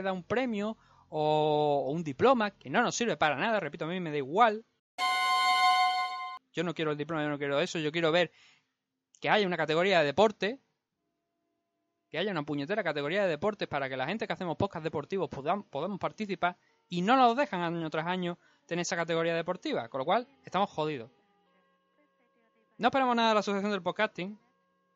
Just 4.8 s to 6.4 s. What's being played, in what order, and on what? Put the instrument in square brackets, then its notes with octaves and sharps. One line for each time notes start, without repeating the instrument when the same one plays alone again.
[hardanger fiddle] F#5 C6